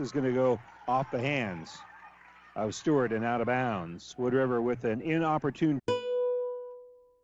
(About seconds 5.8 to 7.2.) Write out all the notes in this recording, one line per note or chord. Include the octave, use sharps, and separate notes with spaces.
B4